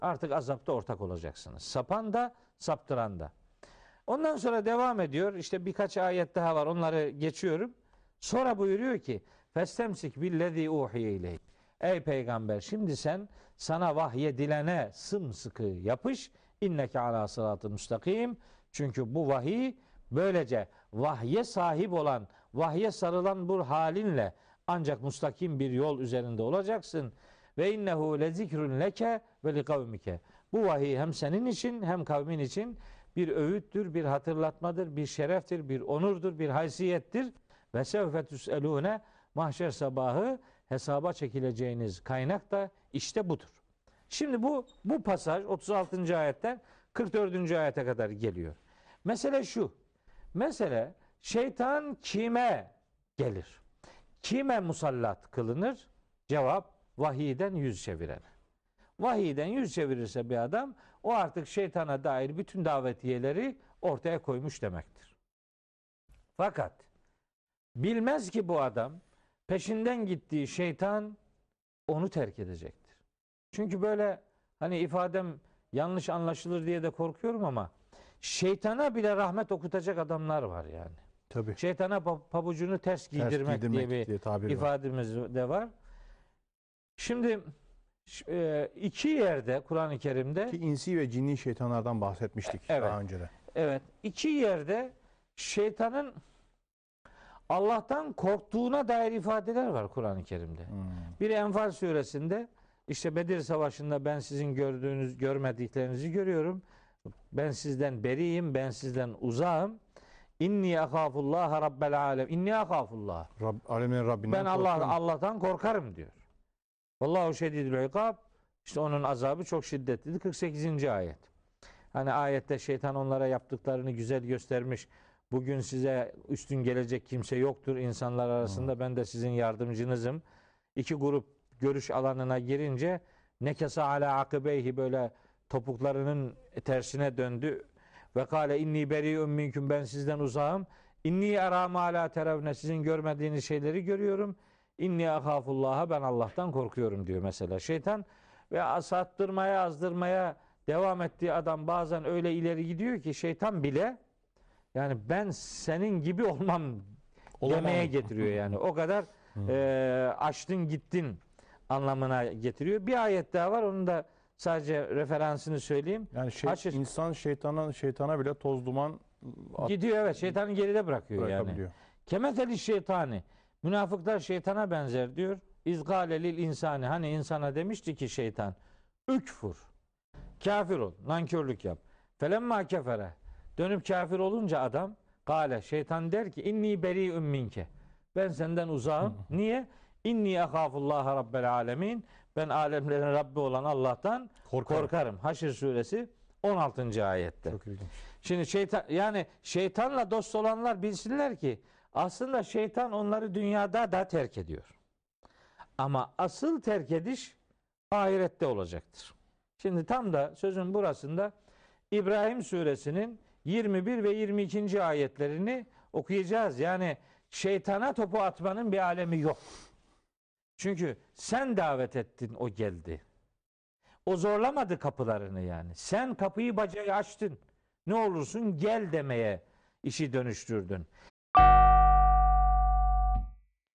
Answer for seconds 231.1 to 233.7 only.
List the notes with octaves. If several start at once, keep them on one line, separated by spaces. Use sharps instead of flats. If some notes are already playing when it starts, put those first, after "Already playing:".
G1 F#5 D6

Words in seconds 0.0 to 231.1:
Artık azapta ortak olacaksınız. Sapan da saptıran da. Ondan sonra devam ediyor. İşte birkaç ayet daha var. Onları geçiyorum. Sonra buyuruyor ki Festemsik billezî uhiye ileyk. Ey peygamber şimdi sen sana vahyedilene sımsıkı yapış. İnneke ala sıratı müstakim. Çünkü bu vahiy böylece vahye sahip olan, vahye sarılan bu halinle ancak mustakim bir yol üzerinde olacaksın. Ve innehu le zikrun leke ve li kavmike. Bu vahiy hem senin için hem kavmin için bir öğüttür, bir hatırlatmadır, bir şereftir, bir onurdur, bir haysiyettir. Ve sevfe tüselune mahşer sabahı hesaba çekileceğiniz kaynak da işte budur. Şimdi bu bu pasaj 36. ayetten 44. ayete kadar geliyor. Mesele şu. Mesele şeytan kime gelir? Kime musallat kılınır? Cevap vahiyden yüz çevirene. vahiyden yüz çevirirse bir adam o artık şeytana dair bütün davetiyeleri ortaya koymuş demektir. Fakat bilmez ki bu adam peşinden gittiği şeytan onu terk edecektir. Çünkü böyle hani ifadem yanlış anlaşılır diye de korkuyorum ama şeytana bile rahmet okutacak adamlar var yani. Tabii. Şeytana pa- pabucunu ters Ters giydirmek, giydirmek diye bir diye tabir var. ifademiz de var. Şimdi e, iki yerde Kur'an-ı Kerim'de Ki insi ve cinni şeytanlardan bahsetmiştik Evet. daha önce de. evet iki yerde şeytanın Allah'tan korktuğuna dair ifadeler var Kur'an-ı Kerim'de. Hmm. Biri Enfal suresinde işte Bedir Savaşı'nda ben sizin gördüğünüz görmediklerinizi görüyorum. Ben sizden beriyim, ben sizden uzağım. İnni ahafullah rabbel alem. İnni ahafullah. Rab, alemin Rabbinden Ben Allah. Allah'tan korkarım diyor. Vallahu şedidül ikab. İşte onun azabı çok şiddetlidir. 48. ayet. Hani ayette şeytan onlara yaptıklarını güzel göstermiş. Bugün size üstün gelecek kimse yoktur insanlar arasında. Ben de sizin yardımcınızım. İki grup görüş alanına girince nekesa ala akibeyhi böyle topuklarının tersine döndü. Ve kale inni beri'un minküm ben sizden uzağım. İnni ara ala teravne sizin görmediğiniz şeyleri görüyorum. İnni ahafullah'a ben Allah'tan korkuyorum diyor mesela. Şeytan ve sattırmaya azdırmaya devam ettiği adam bazen öyle ileri gidiyor ki şeytan bile yani ben senin gibi olmam Olamam. demeye getiriyor yani. O kadar e, açtın gittin anlamına getiriyor. Bir ayet daha var. Onun da sadece referansını söyleyeyim. Yani şey, Açır. insan şeytana şeytana bile toz duman at, Gidiyor evet şeytanı geride bırakıyor yani. bırakabiliyor. Kemeteli şeytani. Münafıklar şeytana benzer diyor. İzgale lil insani. Hani insana demişti ki şeytan. Ükfur. Kafir ol. Nankörlük yap. Felemma kefere. Dönüp kafir olunca adam Gale şeytan der ki inni beri minke. Ben senden uzağım. Niye? İnni ahafullah rabbel alemin. Ben alemlerin Rabbi olan Allah'tan Korkarım. korkarım. Haşr suresi 16. ayette. Çok ilginç. Şimdi şeytan yani şeytanla dost olanlar bilsinler ki aslında şeytan onları dünyada da terk ediyor. Ama asıl terk ediş ahirette olacaktır. Şimdi tam da sözün burasında İbrahim suresinin 21 ve 22. ayetlerini okuyacağız. Yani şeytana topu atmanın bir alemi yok. Çünkü sen davet ettin o geldi. O zorlamadı kapılarını yani. Sen kapıyı bacağı açtın. Ne olursun gel demeye işi dönüştürdün.